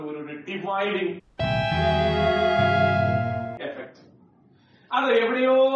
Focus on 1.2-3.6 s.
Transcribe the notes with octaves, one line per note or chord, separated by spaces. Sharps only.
D1 B1 E5 G5 G#5
E2 D#3 G3 F#4 G#4
F5 G#5
G2 C3 D#3
A#2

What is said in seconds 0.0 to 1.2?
ഒരു ഡിവൈഡിങ്